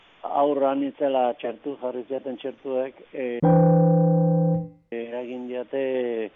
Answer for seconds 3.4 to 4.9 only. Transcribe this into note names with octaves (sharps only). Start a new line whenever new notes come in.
E3 D4 B4 C5 G5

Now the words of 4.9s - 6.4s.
eragin diate